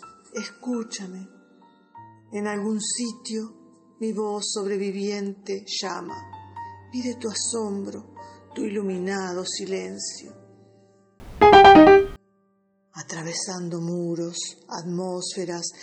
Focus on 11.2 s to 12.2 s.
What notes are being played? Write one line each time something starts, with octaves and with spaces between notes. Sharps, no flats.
G#4 G#5
G4 G5
G4 G5
D#4 D#5
G4